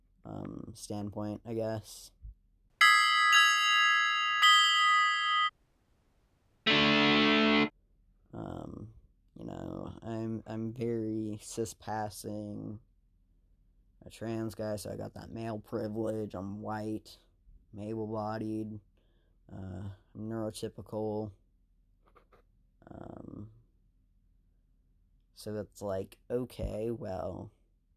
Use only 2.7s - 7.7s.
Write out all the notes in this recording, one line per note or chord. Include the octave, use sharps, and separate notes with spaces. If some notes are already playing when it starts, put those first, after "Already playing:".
D#6 E6 G#6 B6 C7
E6 G#6 F7
D#6 B6 G7
A3 D4